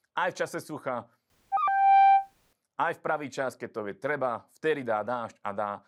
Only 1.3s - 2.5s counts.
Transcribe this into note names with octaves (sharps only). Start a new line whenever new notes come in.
G5
D#6
D6
G5